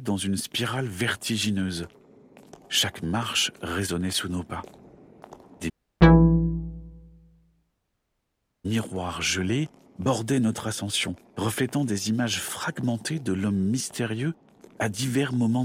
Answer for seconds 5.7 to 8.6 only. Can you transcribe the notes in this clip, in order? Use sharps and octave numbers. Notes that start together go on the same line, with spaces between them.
A#1 E3 E4